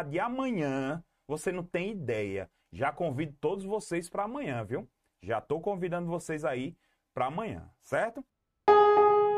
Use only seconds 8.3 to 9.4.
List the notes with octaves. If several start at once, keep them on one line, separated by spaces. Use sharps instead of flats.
G#4
G#4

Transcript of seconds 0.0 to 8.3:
de amanhã, você não tem ideia. Já convido todos vocês para amanhã, viu? Já estou convidando vocês aí para amanhã, certo?